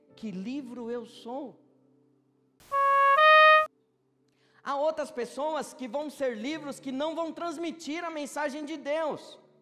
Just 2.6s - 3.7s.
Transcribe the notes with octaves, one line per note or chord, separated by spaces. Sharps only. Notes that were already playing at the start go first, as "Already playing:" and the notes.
C#5
D#5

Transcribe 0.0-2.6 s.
Que livro eu sou?